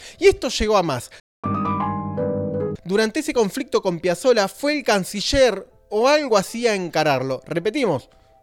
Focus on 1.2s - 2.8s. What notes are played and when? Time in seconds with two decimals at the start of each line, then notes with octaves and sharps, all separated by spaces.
1.44 G#1 G2 D#3 D6
1.54 D#6
1.65 B5 D6
1.80 G#5 C6
2.17 G#1 G2 D#3 B4 D5
2.54 B4
2.60 G#4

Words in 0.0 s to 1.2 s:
Y esto llegó a más.